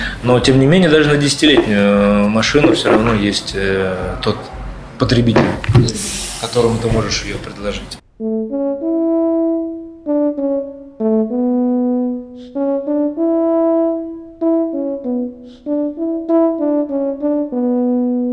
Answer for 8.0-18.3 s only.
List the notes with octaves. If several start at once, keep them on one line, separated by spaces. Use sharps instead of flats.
A3
C#4
E4
D4
C#4
A3
B3
C#4
D4
E4
E4
C#4
B3
D4
E4
E4
D4
C#4
D4
B3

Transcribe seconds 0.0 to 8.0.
но тем не менее даже на десятилетнюю машину все равно есть э, тот потребитель, которому ты можешь ее предложить.